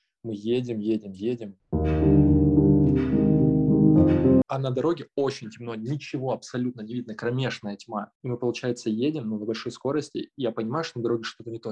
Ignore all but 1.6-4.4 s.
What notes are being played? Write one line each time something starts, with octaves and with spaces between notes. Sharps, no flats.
D#2
D3 G3 D4 G4
D#2
D3 G3 D4 G4
C3
D#3 G#3 D#4 G4
C3
D#3 G#3 D#4 G4
F2
C3 G3 C4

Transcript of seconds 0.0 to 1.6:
Мы едем, едем, едем.